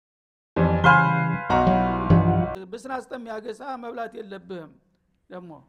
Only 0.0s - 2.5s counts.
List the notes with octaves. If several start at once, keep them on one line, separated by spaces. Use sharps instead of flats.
F2 E3 G3 C4
C#3 E3 G3 B4 C5 F5 G#5 G7
B1 F#4 D#5 A#5
F#3 G3 E4
G2 E3 F3 G3 F4 F#5